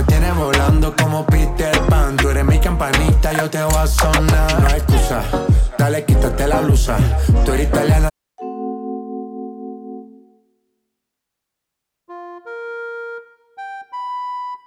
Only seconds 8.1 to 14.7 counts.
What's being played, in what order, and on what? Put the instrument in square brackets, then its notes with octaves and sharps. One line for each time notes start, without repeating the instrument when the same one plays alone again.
[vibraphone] A3 C4 F#4 A4 F#5
[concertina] F4
A#4
G5
B5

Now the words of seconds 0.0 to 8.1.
tienes volando como Peter Pan. Tú eres mi campanita, yo te voy a sonar. No hay excusa. Dale, quítate la blusa. Tú eres italiana,